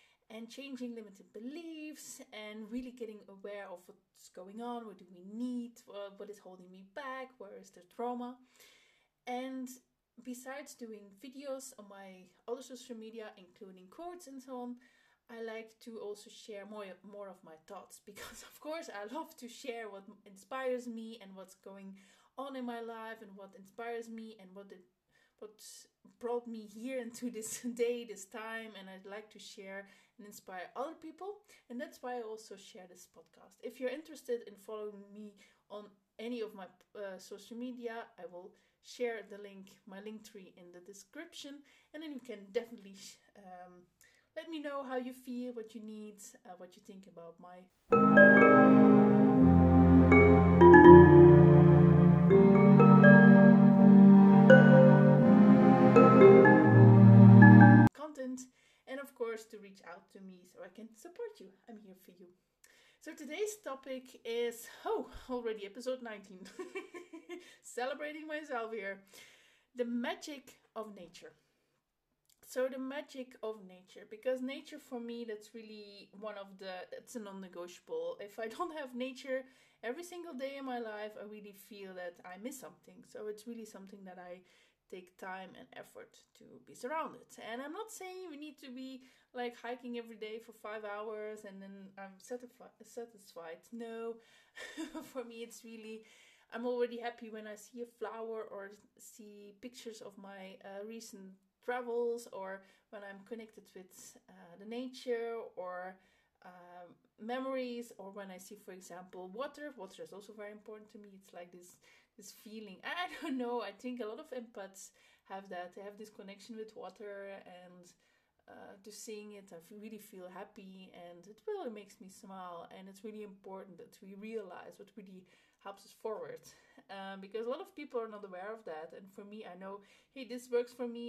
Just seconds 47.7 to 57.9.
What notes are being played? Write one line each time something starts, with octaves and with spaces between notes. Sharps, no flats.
C3 D#3 G#3 C4 A#4
D5
G#4
A#4
F2 C3 F3 C4
G#4
F4
D#4
F2 D3 F3 F4
D3 G3 A#3 G4
G#4
A#4
D5
D3 G3 A#3
C5
C3 F3 G#3 C4
A#4
G4
D#4
A#2 G3 A#3
D#4
D4